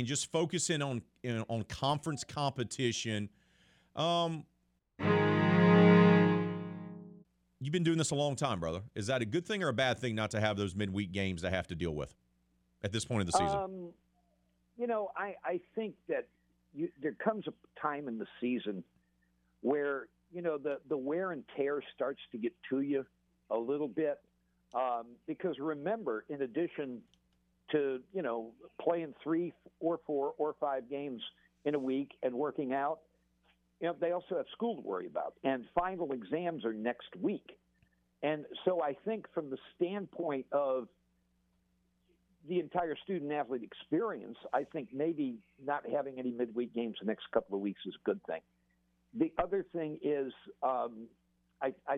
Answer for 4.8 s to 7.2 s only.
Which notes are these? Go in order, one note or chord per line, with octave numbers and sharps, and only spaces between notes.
G#2 D#3 F3 G#3